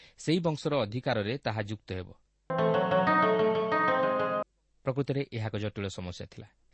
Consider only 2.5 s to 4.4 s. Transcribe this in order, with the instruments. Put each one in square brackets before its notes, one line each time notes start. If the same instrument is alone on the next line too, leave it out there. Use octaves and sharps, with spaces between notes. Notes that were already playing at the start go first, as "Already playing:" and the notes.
Already playing: [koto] E3 C4
A3
F#3
F#3
D#4
A3
A3
A3
D#4
C4
G#3
G#3